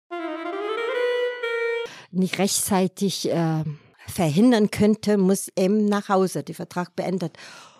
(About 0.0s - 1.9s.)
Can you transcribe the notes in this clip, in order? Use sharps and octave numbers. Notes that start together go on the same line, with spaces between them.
F4
E4
D#4
E4
F4
G4
G#4
A4
A#4
C5
B4
A#4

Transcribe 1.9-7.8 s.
nicht rechtzeitig äh, verhindern könnte, muss eben nach Hause, der Vertrag beendet.